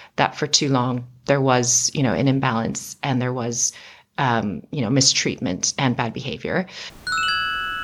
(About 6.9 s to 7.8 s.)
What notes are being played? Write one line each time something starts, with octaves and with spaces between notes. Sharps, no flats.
F#6
E6
E7
F#7
G#6